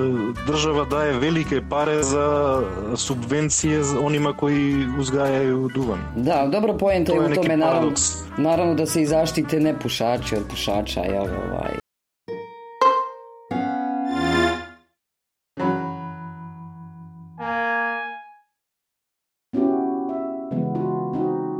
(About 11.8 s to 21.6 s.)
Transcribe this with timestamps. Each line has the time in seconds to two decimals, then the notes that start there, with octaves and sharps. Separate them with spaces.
12.28 A#4
12.81 C5
13.51 B3 C#4 F5
14.04 E2 F4 A6
15.57 F#2 C#3 E3 F#3 B5
17.40 A#3 G#5
19.53 B3 C#4 E4 F#4 G4
20.09 E5
20.51 C#3 E3 G#3 B3
20.75 D4 F4 F#4
21.13 C4 D#4 F#4